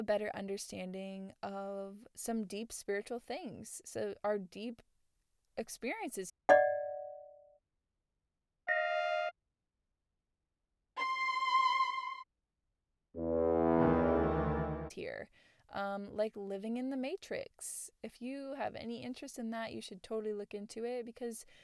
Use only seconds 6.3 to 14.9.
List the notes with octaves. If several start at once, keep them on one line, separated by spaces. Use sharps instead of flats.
D5 D#5 F#5
D#5 F5
C6
E2
D2 D#3 E3